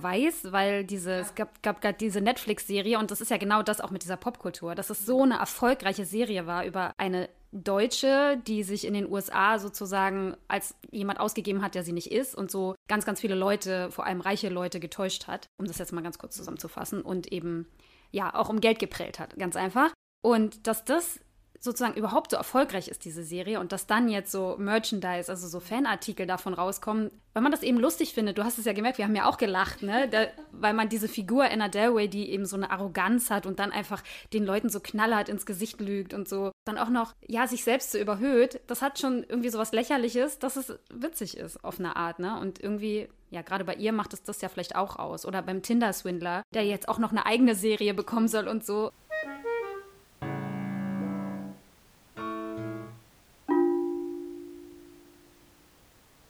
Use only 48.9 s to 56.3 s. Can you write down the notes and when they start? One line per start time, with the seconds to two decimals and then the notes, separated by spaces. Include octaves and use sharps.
49.10 D#5
49.24 C#4
49.43 A#4
49.61 G4
50.22 A1 C#3 G3 C#4 E4 F#5
51.00 D4 B4 E5
52.17 A3 E4 C#6 F6
52.57 A#2 G#3
53.49 D4 F4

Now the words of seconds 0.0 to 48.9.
weiß, weil diese es gab, gab, gab diese Netflix-Serie und das ist ja genau das auch mit dieser Popkultur, dass es so eine erfolgreiche Serie war über eine Deutsche, die sich in den USA sozusagen als jemand ausgegeben hat, der sie nicht ist und so ganz, ganz viele Leute, vor allem reiche Leute, getäuscht hat, um das jetzt mal ganz kurz zusammenzufassen und eben ja auch um Geld geprellt hat, ganz einfach. Und dass das sozusagen überhaupt so erfolgreich ist, diese Serie, und dass dann jetzt so Merchandise, also so Fanartikel davon rauskommen, weil man das eben lustig findet. Du hast es ja gemerkt, wir haben ja auch gelacht, ne? Da, weil man diese Figur Anna Delway, die eben so eine Arroganz hat und dann einfach den Leuten so knallhart ins Gesicht lügt und so, dann auch noch, ja, sich selbst so überhöht, das hat schon irgendwie so was Lächerliches, dass es witzig ist auf eine Art, ne? Und irgendwie ja, gerade bei ihr macht es das ja vielleicht auch aus. Oder beim Tinder-Swindler, der jetzt auch noch eine eigene Serie bekommen soll und so